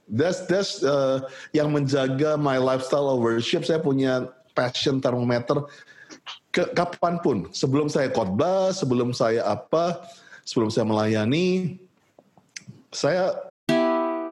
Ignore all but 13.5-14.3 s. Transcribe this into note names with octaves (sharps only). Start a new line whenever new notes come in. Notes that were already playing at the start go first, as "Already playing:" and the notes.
B3 E4 G4 G#5